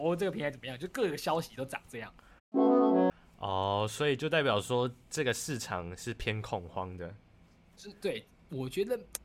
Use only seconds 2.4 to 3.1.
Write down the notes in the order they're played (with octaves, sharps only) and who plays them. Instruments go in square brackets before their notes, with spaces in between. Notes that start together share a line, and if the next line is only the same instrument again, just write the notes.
[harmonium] A3 [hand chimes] C#4 F#4 B4 F#5
[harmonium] B3
A3
F#3